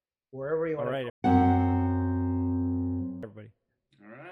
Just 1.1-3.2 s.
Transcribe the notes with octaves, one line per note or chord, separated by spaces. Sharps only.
F#2 C4 F#4 F#5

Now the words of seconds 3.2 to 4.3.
everybody. all right.